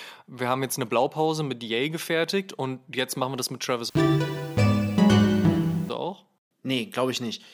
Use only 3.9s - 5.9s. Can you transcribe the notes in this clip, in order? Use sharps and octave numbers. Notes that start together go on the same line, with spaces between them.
D3 E4 G4 A6
B4
G#2 B3 D5 E7
F#3 G#3 B5
G#2 D4 F#4 F#6 G6
G2 E3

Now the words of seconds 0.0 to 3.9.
wir haben jetzt eine Blaupause mit Ye gefertigt und jetzt machen wir das mit Travis